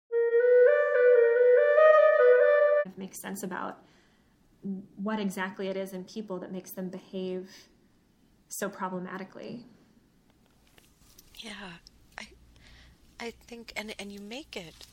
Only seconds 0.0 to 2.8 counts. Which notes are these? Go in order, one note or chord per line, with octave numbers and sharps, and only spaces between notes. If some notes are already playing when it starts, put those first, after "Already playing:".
A#4
A#4
B4
D5
B4
A#4
B4
D5
D#5
D#5
D5
B4
B4
D5
D5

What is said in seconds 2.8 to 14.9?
of make sense about what exactly it is in people that makes them behave so problematically. Yeah, I, I think, and and you make it